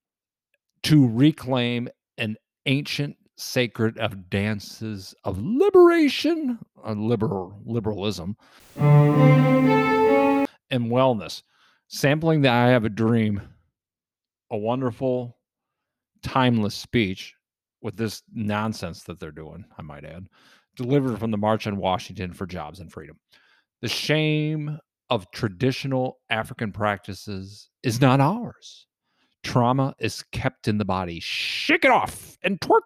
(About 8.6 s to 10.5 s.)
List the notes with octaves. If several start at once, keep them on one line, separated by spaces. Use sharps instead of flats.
D3
C4
A4
C#4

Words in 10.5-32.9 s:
and wellness, sampling the "I Have a Dream" a wonderful, timeless speech with this nonsense that they're doing, I might add, delivered from the March on Washington for Jobs and Freedom. The shame of traditional African practices is not ours. Trauma is kept in the body. Shake it off and twerk,